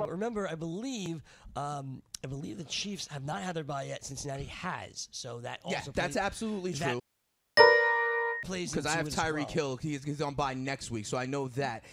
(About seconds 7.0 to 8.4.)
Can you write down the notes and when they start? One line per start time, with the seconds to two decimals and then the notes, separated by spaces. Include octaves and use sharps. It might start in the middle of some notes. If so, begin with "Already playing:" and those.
7.57 A#4 B4 D5 A#6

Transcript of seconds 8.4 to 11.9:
plays Because I have into it as Tyreek well. Hill. He's, he's on by next week, so I know that.